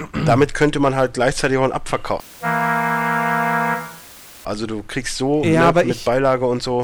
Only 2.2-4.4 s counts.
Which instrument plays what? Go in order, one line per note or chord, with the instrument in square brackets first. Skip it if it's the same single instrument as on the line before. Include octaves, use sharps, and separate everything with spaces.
[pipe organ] E3 A#3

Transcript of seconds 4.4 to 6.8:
Also du kriegst so Ja, ne, aber mit ich- Beilage und so.